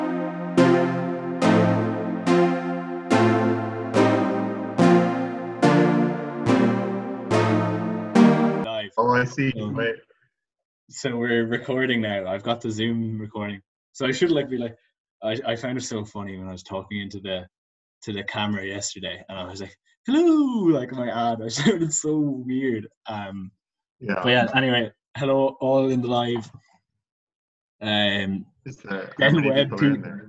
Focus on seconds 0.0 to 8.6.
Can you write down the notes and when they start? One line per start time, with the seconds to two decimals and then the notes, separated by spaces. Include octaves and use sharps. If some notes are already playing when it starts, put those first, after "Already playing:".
Already playing: F3 C4 D#4
0.57 C3 F3 C4 F4
1.42 A2 F3 A3 C4 D#4
2.26 F3 C4 F4
3.11 A2 A3 C4 F4
3.94 A2 G3 C4 D#4
4.78 A#2 F3 C4 F4
5.62 D3 F3 A#3 D4 F4
6.46 A#2 G3 C4
7.31 A2 F3 A3 D#4
8.15 D#3 G3 A#3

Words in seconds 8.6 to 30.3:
live. Oh, I see. Um, Wait. So we're recording now. I've got the Zoom recording. So I should like be like, I, I found it so funny when I was talking into the to the camera yesterday, and I was like, "Hello," like my ad. I sounded so weird. Um, Yeah. but yeah. Anyway, hello all in the live. Um, Is there, how Ben many Webb, people are in te- there?